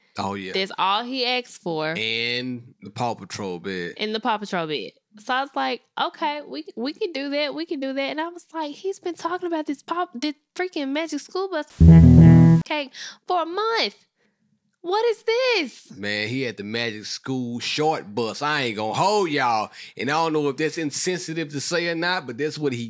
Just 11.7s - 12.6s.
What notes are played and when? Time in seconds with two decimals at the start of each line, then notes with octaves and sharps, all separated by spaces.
11.81 E2
11.88 E3
12.03 B2
12.18 E3
12.25 B2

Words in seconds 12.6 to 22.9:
cake for a month. What is this? Man, he had the magic school short bus. I ain't gonna hold y'all. And I don't know if that's insensitive to say or not, but that's what he